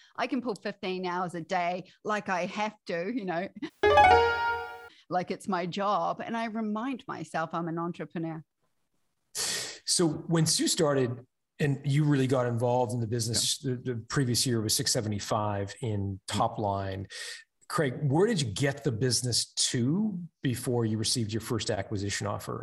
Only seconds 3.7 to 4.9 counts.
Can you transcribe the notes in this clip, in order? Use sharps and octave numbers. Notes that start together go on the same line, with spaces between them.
G#4
D5
G#5
F#5
A#4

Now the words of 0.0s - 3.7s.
I can pull 15 hours a day like I have to, you know,